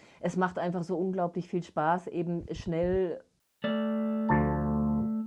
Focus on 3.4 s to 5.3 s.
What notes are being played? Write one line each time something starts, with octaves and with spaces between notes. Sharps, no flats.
A3 D5
D2 F3 A5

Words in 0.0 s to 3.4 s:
es macht einfach so unglaublich viel Spaß, eben schnell,